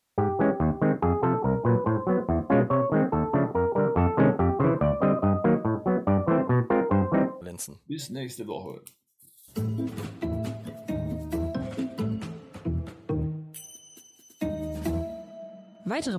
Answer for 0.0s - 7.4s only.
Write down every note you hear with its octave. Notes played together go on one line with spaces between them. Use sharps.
G#2 G4
E3 G#3 C#4
D#2
D#3 G#3 C4
F2 G#4
C3 F3 A4
C2 A#4
A#2 F#3 B4
A2 C5
F#3 B3
E2
B2 G#3 C#4 F4
C3 C#5
D#3 G#3 C4
D#2 A4
C#3 F3 A3 D4
F2 A#4
D3 G3 A#4
F2 A4
C3 D#3 G#3 C#4
F2 G4
C#3 E3 C5
D2 D5
D3 G3 C4 D#5
G2 D#5
D#3 F#3 A#3
A2
F#3 B3
G2 D5
E3 A3 C4 C5
B2
G#3 C4 F4 A#4
G2 C5
E3 G3 C4 D#4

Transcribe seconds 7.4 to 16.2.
Lenzen. Bis nächste Woche. Weitere